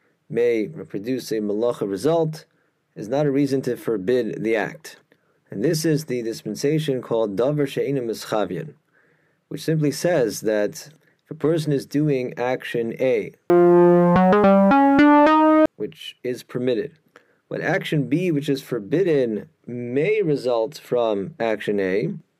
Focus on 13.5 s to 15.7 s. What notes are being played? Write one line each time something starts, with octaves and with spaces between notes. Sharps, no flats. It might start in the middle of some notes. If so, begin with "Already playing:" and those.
Already playing: F3
F#3
G#3
G3
C#4
D4
D#4